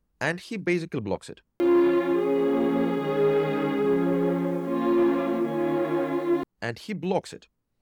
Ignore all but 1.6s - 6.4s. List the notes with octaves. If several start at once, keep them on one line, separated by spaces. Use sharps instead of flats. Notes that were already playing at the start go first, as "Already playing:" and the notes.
Already playing: F3 C#4 F4
F3 A#3 C#4 G#4
D#3 G#3 C#4
F3 C#4
F3 A#3 C#4 F4
D#3 C#4 F4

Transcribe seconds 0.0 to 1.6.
and he basically blocks it.